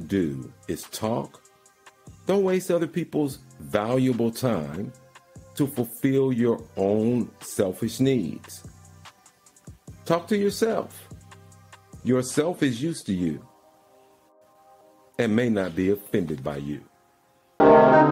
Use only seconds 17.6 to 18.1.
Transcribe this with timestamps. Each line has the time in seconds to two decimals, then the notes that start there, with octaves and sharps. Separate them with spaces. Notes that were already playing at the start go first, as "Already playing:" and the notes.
Already playing: D2 C3 D#3
17.91 D3 D#4